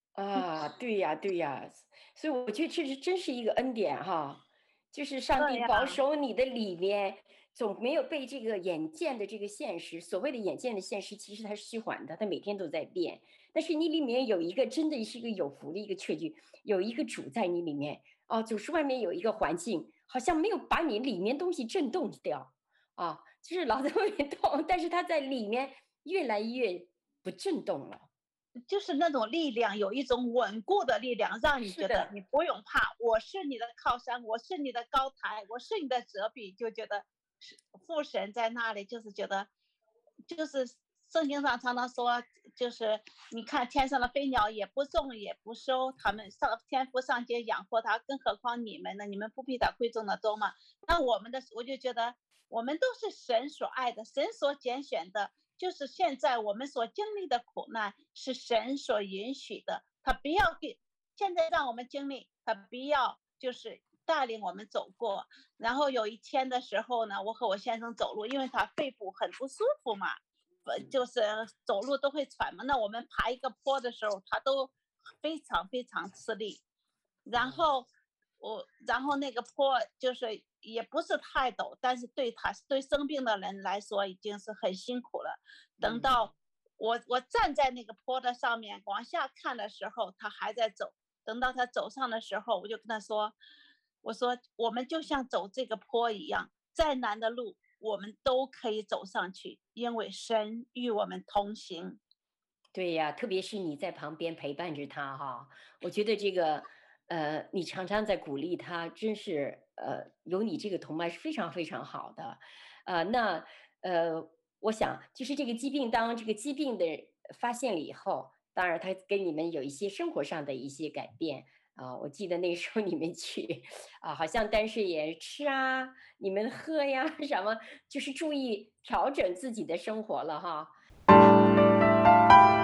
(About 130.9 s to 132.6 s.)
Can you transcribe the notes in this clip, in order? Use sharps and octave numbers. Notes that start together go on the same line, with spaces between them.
A2 G3 D4 A5 C6
D5
E5
F5 A5
G5 B5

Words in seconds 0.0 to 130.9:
啊，对呀，对呀。所以我觉得这是真是一个恩典哈，就是上帝保守你的里面，总没有被这个眼见的这个现实，所谓的眼见的现实，其实它是虚幻的，它每天都在变。但是你里面有一个真的是一个有福的一个确据，有一个主在你里面。哦，就是外面有一个环境，好像没有把你里面东西震动掉，啊，就是老 在外面动，但是它在里面越来越不震动了，就是那种力量，有一种稳固的力量，让你觉得你不用怕，我是你的靠山，我是你的高台，我是你的遮蔽，就觉得是父神在那里，就是觉得就是。圣经上常常说，就是你看天上的飞鸟也不种也不收，他们上天父上街养活它，更何况你们呢？你们不比他贵重的多吗？那我们的我就觉得，我们都是神所爱的，神所拣选的。就是现在我们所经历的苦难是神所允许的，他不要给现在让我们经历，他不要就是带领我们走过。然后有一天的时候呢，我和我先生走路，因为他肺部很不舒服嘛。就是走路都会喘嘛，那我们爬一个坡的时候，他都非常非常吃力。然后我，然后那个坡就是也不是太陡，但是对他对生病的人来说已经是很辛苦了。等到我我站在那个坡的上面往下看的时候，他还在走。等到他走上的时候，我就跟他说：“我说我们就像走这个坡一样，再难的路。”我们都可以走上去，因为神与我们同行。对呀，特别是你在旁边陪伴着他哈，我觉得这个，呃，你常常在鼓励他，真是呃，有你这个同伴是非常非常好的，呃，那呃，我想就是这个疾病当这个疾病的发现了以后，当然他跟你们有一些生活上的一些改变啊。我记得那时候你们去啊，好像但是也吃啊，你们喝呀什么，就是注意调整自己的生活了哈。